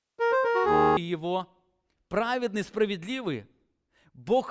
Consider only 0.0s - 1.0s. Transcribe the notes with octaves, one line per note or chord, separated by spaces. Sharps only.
A#4
C5
A#4
F#4
D#2 D#3 G#4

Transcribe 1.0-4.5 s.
его праведный, справедливый. Бог